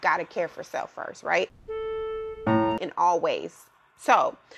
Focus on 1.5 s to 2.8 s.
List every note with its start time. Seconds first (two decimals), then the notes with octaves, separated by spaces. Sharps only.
1.68 A4
2.47 A2 A#5